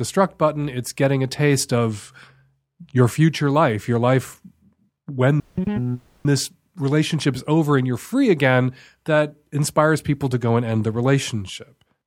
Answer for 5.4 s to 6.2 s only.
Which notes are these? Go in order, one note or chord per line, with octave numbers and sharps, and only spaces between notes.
F#3
G#3
B2